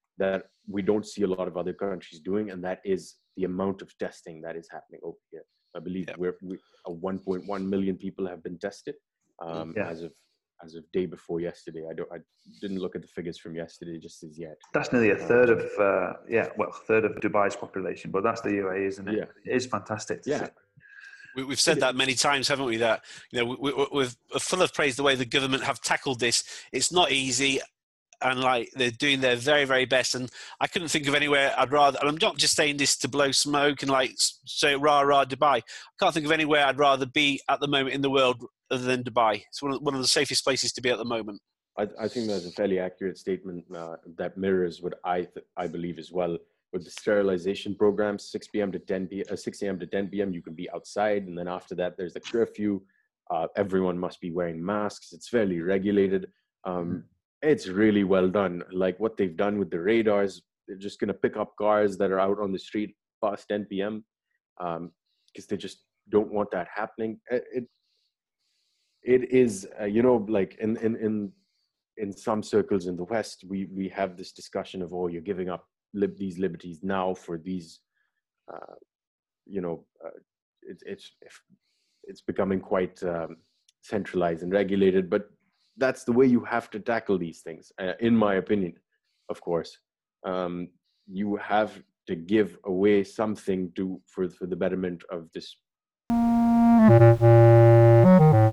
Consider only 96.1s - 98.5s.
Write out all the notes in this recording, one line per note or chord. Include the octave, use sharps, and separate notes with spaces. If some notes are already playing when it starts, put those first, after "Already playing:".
Already playing: A#3
A3
A#2
A#2
A#2
F#3
D#3
A2